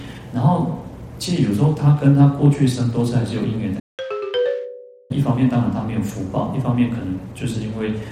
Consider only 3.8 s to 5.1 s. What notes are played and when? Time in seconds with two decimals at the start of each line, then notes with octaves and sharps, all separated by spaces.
3.99 C5
4.11 G#4
4.22 G4
4.34 B4
4.46 C#5